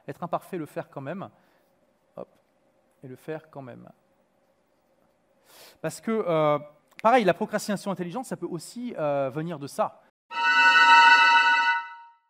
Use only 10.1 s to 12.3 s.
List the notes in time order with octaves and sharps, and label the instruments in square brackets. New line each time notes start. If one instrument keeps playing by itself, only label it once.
[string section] A#5 E6 F#6 B6